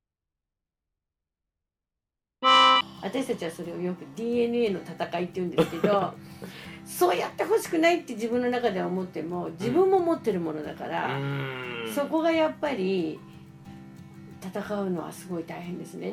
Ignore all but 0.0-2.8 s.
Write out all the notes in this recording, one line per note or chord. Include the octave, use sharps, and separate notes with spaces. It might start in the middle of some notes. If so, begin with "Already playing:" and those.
C4 B5 D6